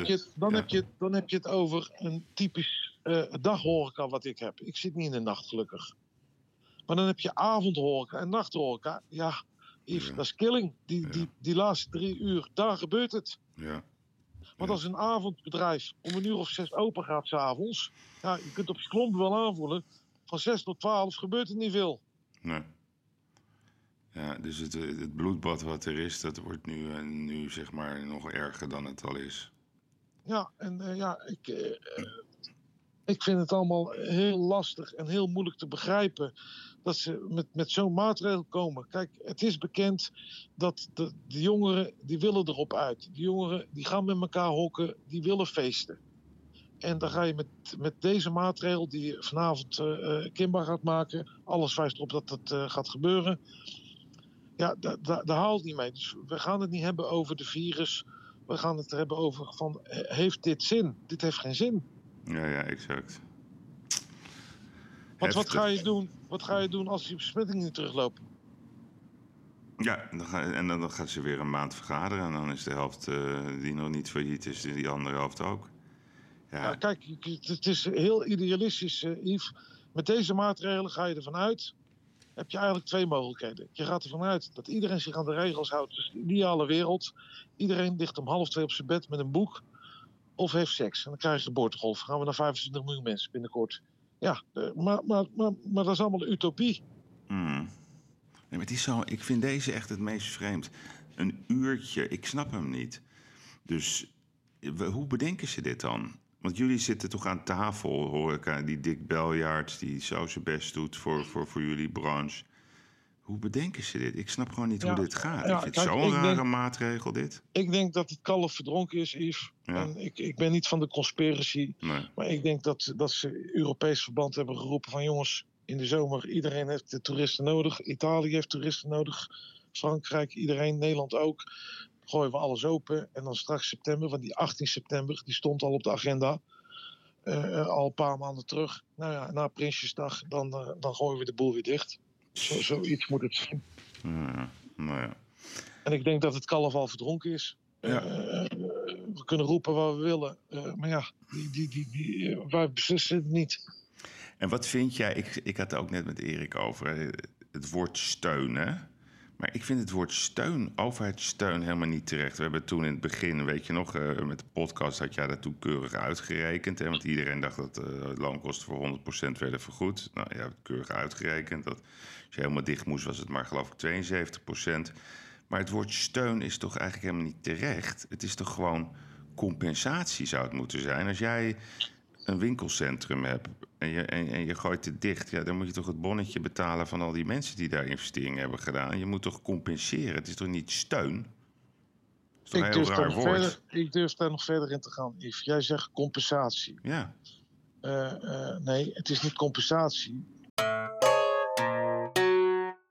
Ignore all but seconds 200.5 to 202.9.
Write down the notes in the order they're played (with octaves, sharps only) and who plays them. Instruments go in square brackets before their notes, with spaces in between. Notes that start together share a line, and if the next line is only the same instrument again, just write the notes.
[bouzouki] A2 [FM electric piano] E5
[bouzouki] G#4 C#5 [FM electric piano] C5 D#5 A5
[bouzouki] A#2
[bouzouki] F#3 [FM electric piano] F#4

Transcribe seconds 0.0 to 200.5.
heb je het, dan, ja. heb je, dan heb je het over een typisch eh daghoreca wat ik heb. Ik zit niet in de nacht gelukkig. Maar dan heb je avondhoreca en nachthoreca. Ja, Yves, Ja. dat is killing. Die, die, die laatste drie uur, daar gebeurt het. Ja. Want als een avondbedrijf om een uur of zes open gaat s'avonds... Ja, je kunt op je klomp wel aanvoelen... van zes tot twaalf gebeurt er niet veel. Nee. Ja, dus het, het bloedbad wat er is, dat wordt nu, eh, nu zeg maar nog erger dan het al is. Ja, en eh, ja, ik, eh, ik vind het allemaal heel lastig en heel moeilijk te begrijpen dat ze met, met zo'n maatregel komen. Kijk, het is bekend dat de, de jongeren, die willen erop uit. De jongeren, die gaan met elkaar hokken, die willen feesten. En dan ga je met, met deze maatregel die je vanavond eh, kenbaar gaat maken, alles wijst erop dat dat gaat gebeuren. Ja, da- da- daar haalt niet mee. Dus we gaan het niet hebben over de virus. We gaan het hebben over van, heeft dit zin? Dit heeft geen zin. Ja, ja, exact. Want wat ga je doen, wat ga je doen als die besmettingen niet teruglopen? Ja, en dan, ga, en dan gaan ze weer een maand vergaderen. En dan is de helft eh, die nog niet failliet is, die andere helft ook. Ja. Kijk, het is heel idealistisch, eh, Yves. Met deze maatregelen ga je ervan uit. Heb je eigenlijk twee mogelijkheden. Je gaat ervan uit dat iedereen zich aan de regels houdt. Dus de ideale wereld. Iedereen ligt om half twee op zijn bed met een boek. Of heeft seks. En dan krijg je geboortegolf. Dan gaan we naar 25 miljoen mensen binnenkort. Ja, maar, maar, maar, maar dat is allemaal utopie. Mm. Nee, maar het is ik vind deze echt het meest vreemd. Een uurtje, ik snap hem niet. Dus hoe bedenken ze dit dan? Want jullie zitten toch aan tafel, hoor ik, aan die Dick Beljaard... die zo zijn best doet voor, voor, voor jullie branche. Hoe bedenken ze dit? Ik snap gewoon niet Ja, hoe dit gaat. ja, ik vind zo'n rare denk- maatregel, dit. Ik denk dat het kalf verdronken is, Yves. Ja. En ik, ik ben niet van de conspiracy. Nee. Maar ik denk dat, dat ze Europees verband hebben geroepen van jongens, in de zomer iedereen heeft de toeristen nodig. Italië heeft toeristen nodig. Frankrijk, iedereen, Nederland ook. Gooien we alles open. En dan straks september, want die 18 september, die stond al op de agenda. eh, eh, al een paar maanden terug. Nou ja, na Prinsjesdag, dan, eh, dan gooien we de boel weer dicht. Zo, zoiets moet het zijn. Ja, nou ja. En ik denk dat het kalf al verdronken is. Ja. We kunnen roepen wat we willen. maar ja, die, die, die, die, wij beslissen het niet. En wat vind jij, ik, ik had het ook net met Erik over, het woord steun, hè? Maar ik vind het woord steun, overheidssteun, helemaal niet terecht. We hebben toen in het begin, weet je nog, eh, met de podcast had jij dat toen keurig uitgerekend. Hè? Want iedereen dacht dat eh loonkosten voor 100% werden vergoed. Nou, het keurig uitgerekend. Dat, als je helemaal dicht moest, was het maar geloof ik 72%. Maar het woord steun is toch eigenlijk helemaal niet terecht. Het is toch gewoon compensatie zou het moeten zijn. Als jij een winkelcentrum hebt en je, en, en je gooit het dicht, ja, dan moet je toch het bonnetje betalen van al die mensen die daar investeringen hebben gedaan. Je moet toch compenseren. Het is toch niet steun? Is toch Ik durf, daar nog verder, ik durf daar nog verder in te gaan, Yves. Jij zegt compensatie. Ja, Eh, eh, nee, het is niet compensatie.